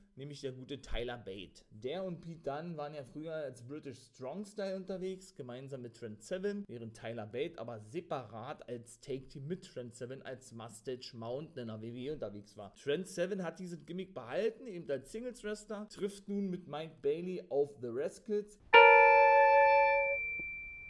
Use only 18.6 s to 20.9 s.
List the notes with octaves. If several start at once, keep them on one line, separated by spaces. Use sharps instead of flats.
A#4 B4 C#5 A5 D7